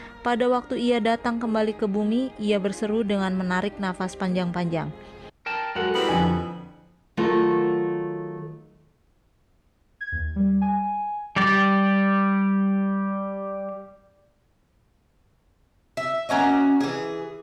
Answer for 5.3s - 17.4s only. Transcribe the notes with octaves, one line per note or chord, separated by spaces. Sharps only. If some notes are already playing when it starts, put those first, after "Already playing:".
A#4 G5 A5
F#3 G#3 F#4 A4 A#4 F#5
G3 B3 C4 E4 B5
F2 D3 G#5
D#3 F#3 A3 F4 F#4 A#4
G#6
D#2
G3
G#5
G3 G4 D5
E5
A#3 C#4 F#4 D#5
E3 G#4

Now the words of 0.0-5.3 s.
pada waktu ia datang kembali ke bumi, ia berseru dengan menarik nafas panjang-panjang.